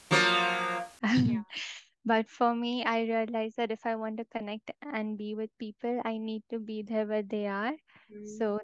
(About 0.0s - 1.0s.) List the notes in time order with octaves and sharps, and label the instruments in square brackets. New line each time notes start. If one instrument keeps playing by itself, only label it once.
[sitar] F3 F#3 A#3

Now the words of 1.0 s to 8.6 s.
Yeah. But for me, I realized that if I want to connect and be with people, I need to be there where they are. Mhm. So